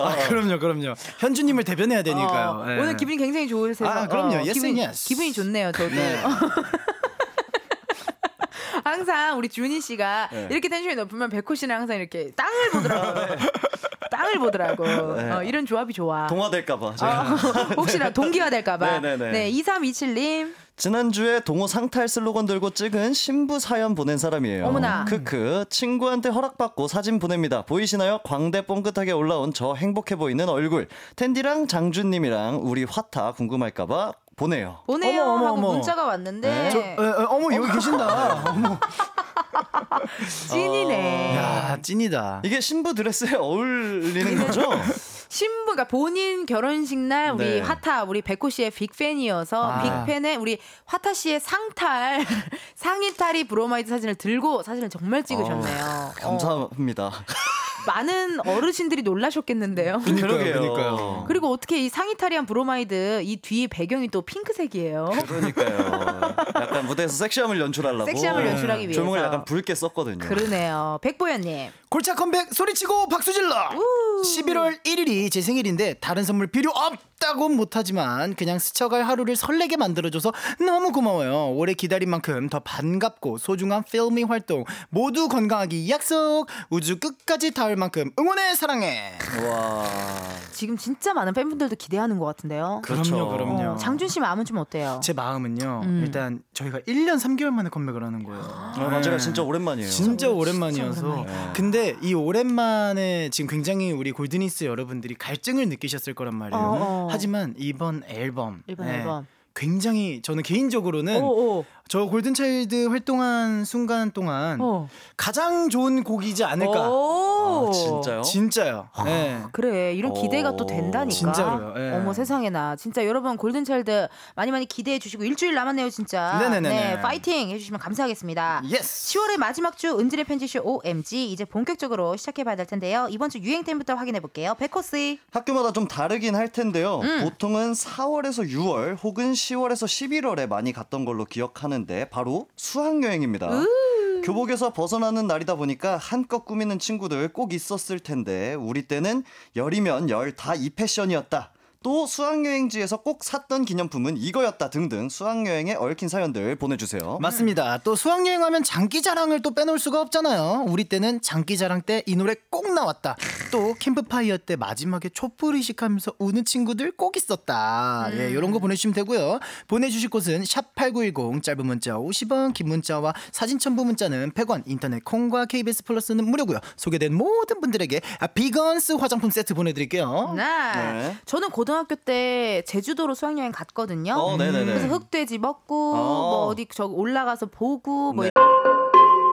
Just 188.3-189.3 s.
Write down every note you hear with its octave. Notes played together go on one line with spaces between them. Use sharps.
C5 C6
C5
F#4 C6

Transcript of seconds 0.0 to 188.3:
아, 그럼요, 그럼요. 현주님을 대변해야 되니까요. 어, 예. 오늘 기분이 굉장히 좋으세요. 아, 그럼요. Yes 기분이, and yes. 기분이 좋네요, 저도. 네. 항상 우리 준희 씨가 네. 이렇게 텐션이 높으면 백호 씨는 항상 이렇게 땅을 보더라고요. 땅을 보더라고. 네. 어, 이런 조합이 좋아. 동화될까봐. 제가. 어, 혹시나 동기화 될까봐. 네네네. 네, 2327님. 지난주에 동호 상탈 슬로건 들고 찍은 신부 사연 보낸 사람이에요. 어머나. 크크. 친구한테 허락받고 사진 보냅니다. 보이시나요? 광대 뻥긋하게 올라온 저 행복해 보이는 얼굴. 텐디랑 장준님이랑 우리 화타 궁금할까봐 보내요. 보내요 어머, 어머, 하고 어머. 문자가 왔는데 네. 저, 에, 에, 어머, 여기 계신다. 어머. 찐이네. 야, 찐이다. 이게 신부 드레스에 어울리는 거죠? 신부, 그러니까 본인 결혼식 날 우리 네. 화타, 우리 백호 씨의 big fan이어서 아. big fan의 우리 화타 씨의 상탈, 상의탈이 브로마이드 사진을 들고 사진을 정말 찍으셨네요. 어, 감사합니다. 많은 어르신들이 놀라셨겠는데요. 그러니까요, 그러니까요. 그리고 어떻게 이 상의탈이한 브로마이드 이 뒤에 배경이 또 핑크색이에요. 그러니까요. 약간 무대에서 섹시함을 연출하려고. 섹시함을 연출하기 위해서. 조명을 약간 붉게 썼거든요. 그러네요. 백보현님. 골차 컴백 소리치고 박수질러 11월 1일이 제 생일인데 다른 선물 필요 없다고 못하지만 그냥 스쳐갈 하루를 설레게 만들어줘서 너무 고마워요 오래 기다린 만큼 더 반갑고 소중한 Feel Me 활동 모두 건강하기 약속 우주 끝까지 닿을 만큼 응원해 사랑해 와. 지금 진짜 많은 팬분들도 기대하는 것 같은데요. 그렇죠. 그럼요 그럼요 어, 장준 씨 마음은 좀 어때요? 제 마음은요 음. 일단 저희가 1년 3개월 만에 컴백을 하는 거예요 아, 맞아요. 진짜 오랜만이에요. 진짜 오랜만이어서. 진짜 오랜만이다. 근데 이 오랜만에 지금 굉장히 우리 골드니스 여러분들이 갈증을 느끼셨을 거란 말이에요. 어, 어. 하지만 이번 앨범, 이번 네, 앨범. 굉장히 저는 개인적으로는 오, 오. 저 골든차일드 활동한 순간 동안 어. 가장 좋은 곡이지 않을까. 오. 아, 진짜요? 진짜요. 네. 그래 이런 기대가 오, 또 된다니까. 진짜로요, 예. 어머 세상에나 진짜 여러분 골든차일드 많이 많이 기대해 주시고 일주일 남았네요 진짜. 네네네네. 네 파이팅 해주시면 감사하겠습니다. Yes. 10월의 마지막 주 은지네 편집숍 OMG 이제 본격적으로 시작해 봐야 될 텐데요. 이번 주 유행템부터 확인해 볼게요. 백호 씨. 학교마다 좀 다르긴 할 텐데요. 음. 보통은 4월에서 6월 혹은 10월에서 11월에 많이 갔던 걸로 기억하는데 바로 수학여행입니다. 교복에서 벗어나는 날이다 보니까 한껏 꾸미는 친구들 꼭 있었을 텐데 우리 때는 열이면 열 다 이 패션이었다. 또 수학여행지에서 꼭 샀던 기념품은 이거였다 등등 수학여행에 얽힌 사연들 보내주세요. 맞습니다. 또 수학여행하면 장기자랑을 또 빼놓을 수가 없잖아요. 우리 때는 장기자랑 때 이 노래 꼭 나왔다. 또 캠프파이어 때 마지막에 촛불 의식하면서 우는 친구들 꼭 있었다. 예, 이런 거 보내주시면 되고요. 보내주실 곳은 샵 8910 짧은 문자 50원 긴 문자와 사진 첨부 문자는 100원 인터넷 콩과 KBS 플러스는 무료고요. 소개된 모든 분들에게 아, 비건스 화장품 세트 보내드릴게요. 네. 네. 저는 고등학교 때 제주도로 수학여행 갔거든요. 어, 네네네. 그래서 흑돼지 먹고 어. 뭐 어디 저 올라가서 보고 뭐 네.